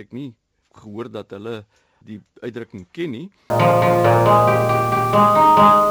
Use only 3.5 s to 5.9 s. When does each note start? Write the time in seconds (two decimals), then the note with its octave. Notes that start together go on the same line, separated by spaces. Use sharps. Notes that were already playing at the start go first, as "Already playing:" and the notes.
Already playing: A#2 G#3
3.59 F3
3.82 F3
4.04 A#2
4.26 G#3
4.47 G4
4.69 G4
4.92 G4
5.13 G#3
5.35 D#4
5.57 G#3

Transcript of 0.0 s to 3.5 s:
ek nie gehoor dat hulle die uitdrukking ken nie.